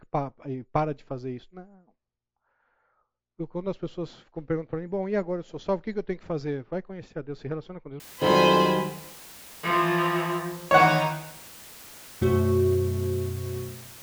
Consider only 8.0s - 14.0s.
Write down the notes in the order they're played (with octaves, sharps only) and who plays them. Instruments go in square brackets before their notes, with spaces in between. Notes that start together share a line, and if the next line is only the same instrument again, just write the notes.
[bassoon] F2 [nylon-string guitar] D#3 F#3 G3 [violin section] C5 G#5 B5
[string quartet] E3 F3
[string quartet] D#3 E3 D#4 [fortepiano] C#5 F#5
[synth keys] F#2 B2 A3 F#4 C5 C#6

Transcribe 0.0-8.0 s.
que pa para de fazer isso. Não quando as pessoas ficam perguntando para mim, bom, e agora eu sou salvo, o que, eu tenho que fazer? Vai conhecer a Deus, se relaciona com Deus.